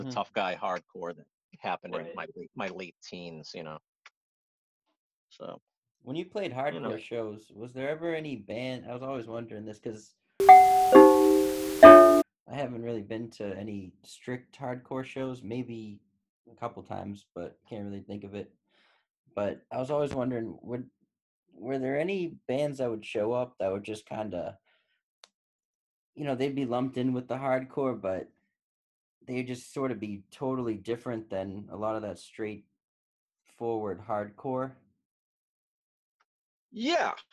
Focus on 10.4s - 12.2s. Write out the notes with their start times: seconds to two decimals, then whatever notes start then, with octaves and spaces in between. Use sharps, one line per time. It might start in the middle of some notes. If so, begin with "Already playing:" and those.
Already playing: G4
10.49 F#5
10.92 D#4 G4 C5
11.83 D4 F4 A4 C#5 E5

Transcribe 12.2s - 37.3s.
I haven't really been to any strict hardcore shows. Maybe a couple times, but can't really think of it. But I was always wondering, would were there any bands that would show up that would just kind of, you know, they'd be lumped in with the hardcore, but they'd just sort of be totally different than a lot of that straightforward hardcore. Yeah,